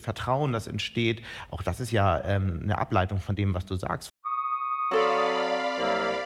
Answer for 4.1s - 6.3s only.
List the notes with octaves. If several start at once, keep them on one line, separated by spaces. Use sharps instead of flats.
C#6 D#6
F#3 C4 A4 C#5 D5 F5 B5
C2 C3 F#3 A#3